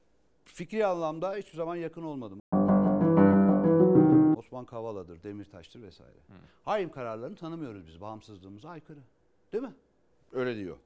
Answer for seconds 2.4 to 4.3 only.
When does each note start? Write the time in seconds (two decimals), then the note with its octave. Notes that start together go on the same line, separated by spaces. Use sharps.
2.52 G1
2.68 G1
2.85 G1
3.01 E3
3.17 G2
3.32 G2
3.48 G1
3.64 E3
3.80 F#3
3.95 D#3
4.12 D#3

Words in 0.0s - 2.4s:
fikri anlamda hiçbir zaman yakın olmadım.